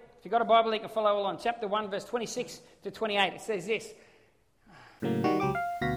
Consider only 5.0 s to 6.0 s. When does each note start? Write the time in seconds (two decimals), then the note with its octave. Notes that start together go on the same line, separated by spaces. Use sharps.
5.02 A2 C#3 F#3 A#3
5.24 D#3 G3 F#4
5.40 C#2 F#3 G4 D6
5.55 F5
5.81 D2 B2 F#4 F5 A#6 B6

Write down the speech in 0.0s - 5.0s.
If you've got a Bible, you can follow along. Chapter 1, verse 26 to 28. It says this.